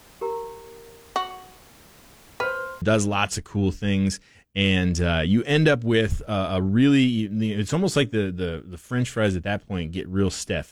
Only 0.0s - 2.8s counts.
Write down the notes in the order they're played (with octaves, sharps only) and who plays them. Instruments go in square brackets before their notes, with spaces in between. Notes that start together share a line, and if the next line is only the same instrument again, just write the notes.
[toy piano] G4 A#4 A#5
[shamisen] F#4
[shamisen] B4 [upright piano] C5 F6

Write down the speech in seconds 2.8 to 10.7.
does lots of cool things and uh, you end up with uh, a really it's almost like the, the the french fries at that point get real stiff